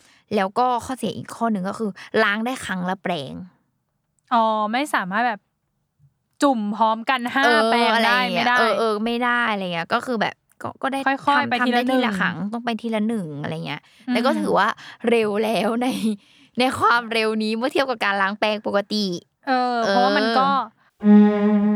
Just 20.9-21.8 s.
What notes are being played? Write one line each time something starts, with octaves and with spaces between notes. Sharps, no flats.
G#3